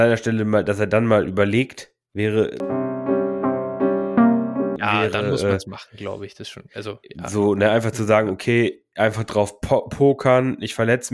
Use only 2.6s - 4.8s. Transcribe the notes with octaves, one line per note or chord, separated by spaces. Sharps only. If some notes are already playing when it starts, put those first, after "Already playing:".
Already playing: G3 C#4
C3
G3 C#4
C3 C4
G3 C#4
C3 A#3
G3 C#4